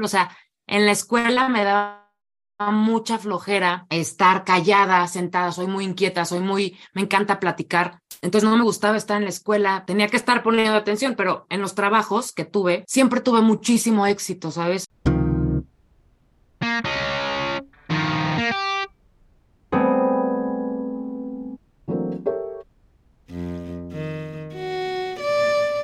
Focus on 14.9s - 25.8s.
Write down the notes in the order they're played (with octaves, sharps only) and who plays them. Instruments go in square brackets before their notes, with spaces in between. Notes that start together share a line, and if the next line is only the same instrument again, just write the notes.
[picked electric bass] C#2 C3 D#3 F3
[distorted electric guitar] A#3
C#4 D#5
D#3 F3
A#3
G4
[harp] G3 A3 B3 C4 G#4
[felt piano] E3 F#3 A3 A#3 C4 D4
G4 A4 A#4 C#5 E5
[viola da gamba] F2
D#3
F#4
D5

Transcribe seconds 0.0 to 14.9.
O sea, en la escuela me daba mucha flojera estar callada, sentada, soy muy inquieta, soy muy, me encanta platicar. Entonces no me gustaba estar en la escuela, tenía que estar poniendo atención, pero en los trabajos que tuve, siempre tuve muchísimo éxito, ¿sabes?